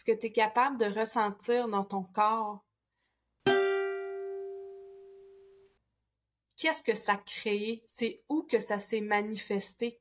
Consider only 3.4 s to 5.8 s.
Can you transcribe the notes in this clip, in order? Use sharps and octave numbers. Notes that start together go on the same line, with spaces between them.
G4 F5